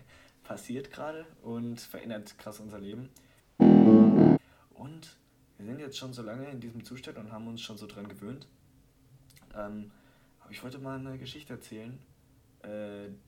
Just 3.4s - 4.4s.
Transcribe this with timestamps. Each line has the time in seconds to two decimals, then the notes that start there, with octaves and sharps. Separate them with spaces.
3.59 E1
3.85 A2
4.15 D#1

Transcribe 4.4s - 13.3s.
Und wir sind jetzt schon so lange in diesem Zustand und haben uns schon so dran gewöhnt. Ähm, aber ich wollte mal eine Geschichte erzählen, äh,